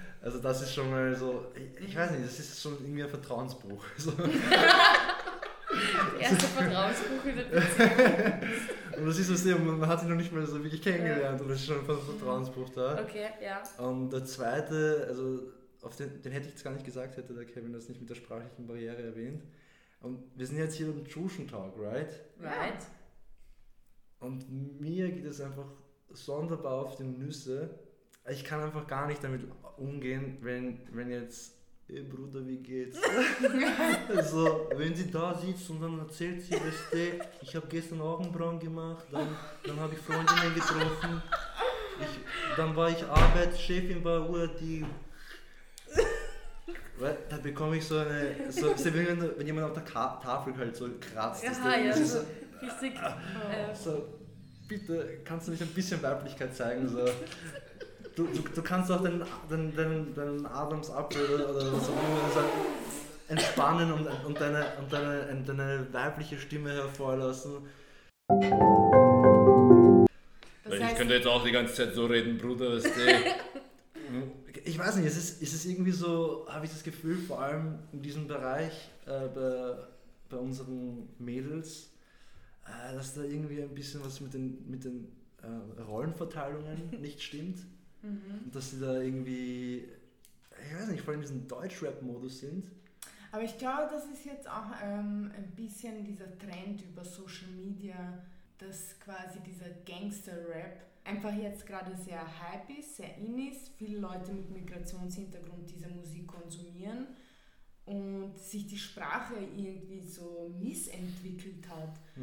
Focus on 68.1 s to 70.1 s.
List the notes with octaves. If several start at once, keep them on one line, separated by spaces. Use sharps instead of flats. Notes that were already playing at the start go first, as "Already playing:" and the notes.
G3 F5
G5
G3 A5
B2 C5
G3 C5
G4
B2
F4
G3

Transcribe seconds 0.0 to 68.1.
Also das ist schon mal so, ich, ich weiß nicht, das ist schon irgendwie ein Vertrauensbruch. So. Erster Vertrauensbuch in der Beziehung. Und das ist das Ding, man hat sich noch nicht mal so wirklich kennengelernt und es ist schon ein Vertrauensbruch da. Okay, ja. Und der zweite, also auf den, den hätte ich jetzt gar nicht gesagt, hätte der Kevin das nicht mit der sprachlichen Barriere erwähnt. Und wir sind jetzt hier beim Tschuschen Talk, right? Right. Und mir geht es einfach sonderbar auf die Nüsse. Ich kann einfach gar nicht damit umgehen, wenn, wenn jetzt, hey Bruder, wie geht's? also, wenn sie da sitzt und dann erzählt sie, weißt du, ich habe gestern Augenbrauen gemacht, dann, dann habe ich Freundinnen getroffen, ich, dann war ich Arbeit, Chefin war Uhr, die... Da bekomme ich so eine, so, wenn, wenn jemand auf der Ka Tafel halt so kratzt. Aha, ja, so richtig. Äh, so, bitte, kannst du nicht ein bisschen Weiblichkeit zeigen? So. Du, du, du kannst auch deinen, deinen, deinen, deinen Adamsapfel oder, oder so, entspannen und, und, deine, und deine, deine weibliche Stimme hervorlassen.